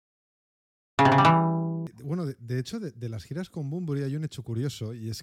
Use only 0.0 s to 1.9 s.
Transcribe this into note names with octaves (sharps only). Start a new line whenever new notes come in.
C#3
C3
C#3
G3
E3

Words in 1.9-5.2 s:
bueno, de, hecho, de, de, las giras con Bumburi hay un hecho curioso y es